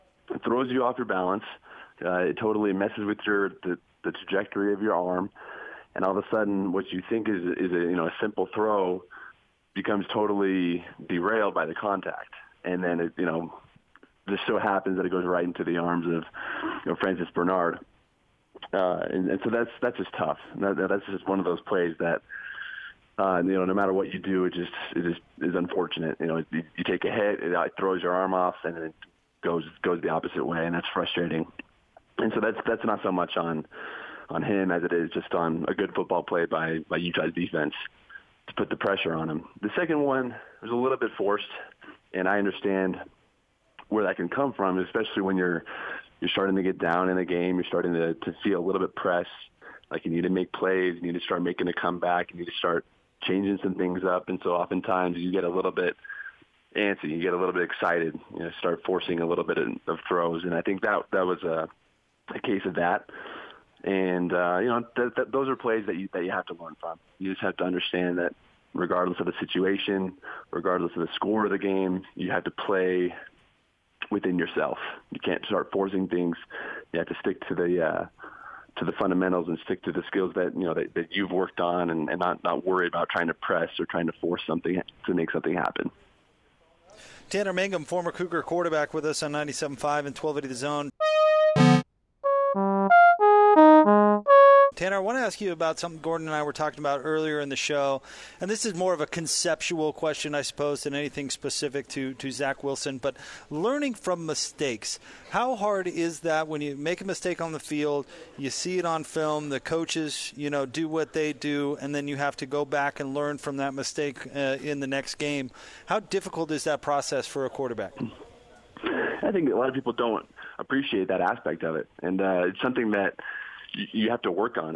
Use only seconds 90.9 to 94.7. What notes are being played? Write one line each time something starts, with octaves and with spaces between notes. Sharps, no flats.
D#5
D3 F3 B3
C#5
G3
F5
G#4
D#4
G#3
C#5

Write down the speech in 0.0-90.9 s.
throws you off your balance. Uh, it totally messes with your the, the trajectory of your arm, and all of a sudden, what you think is is a you know a simple throw becomes totally derailed by the contact, and then it you know just so happens that it goes right into the arms of you know Francis Bernard. Uh, and, and so that's that's just tough. That, that's just one of those plays that uh, you know no matter what you do, it just it just is unfortunate. You know, you, you take a hit, it throws your arm off, and it goes goes the opposite way, and that's frustrating. And so that's that's not so much on on him as it is just on a good football play by by Utah's defense to put the pressure on him. The second one was a little bit forced, and I understand where that can come from, especially when you're you're starting to get down in a game, you're starting to to feel a little bit pressed, like you need to make plays, you need to start making a comeback, you need to start changing some things up, and so oftentimes you get a little bit antsy, you get a little bit excited, you know, start forcing a little bit of, throws, and I think that that was a a case of that. And uh, you know, th- th- those are plays that you that you have to learn from. You just have to understand that regardless of the situation, regardless of the score of the game, you have to play within yourself. You can't start forcing things. You have to stick to the uh, to the fundamentals and stick to the skills that you know that, that you've worked on, and, and not not worry about trying to press or trying to force something to make something happen. Tanner Mangum, former Cougar quarterback, with us on 97.5 and 1280 The Zone.